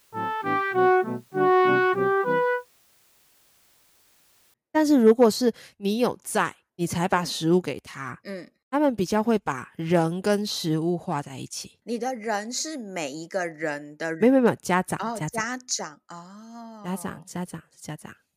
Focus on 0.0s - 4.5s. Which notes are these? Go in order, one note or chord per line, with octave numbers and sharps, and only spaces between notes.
A2 F#3 C4 A4
A2 E3 B3 D4 G4
B2 F#3 C4 F#4
B2 F#3 A3
D3 G3 D4 F#4
C3 E3 G3 B3 D4
B2 F#3 C4 G4
E3 G3 C4 B4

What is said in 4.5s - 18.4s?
但是如果是你有在，你才把食物给他，嗯，他们比较会把人跟食物画在一起。你的人是每一个人的没有没有没有，家长哦，家长家长哦，家长家长是家长。